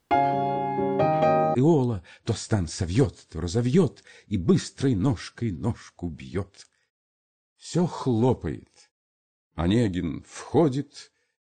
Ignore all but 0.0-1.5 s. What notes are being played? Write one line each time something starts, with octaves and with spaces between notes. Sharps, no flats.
C#3 F5 G#5
G3 C#4
C#3
G3 C#4
D#3 D#5 G5
A#3 C#4 D#5 G5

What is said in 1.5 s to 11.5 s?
Иола, то стан совьет, то разовьет, и быстрой ножкой ножку бьет. Все хлопает. Онегин входит,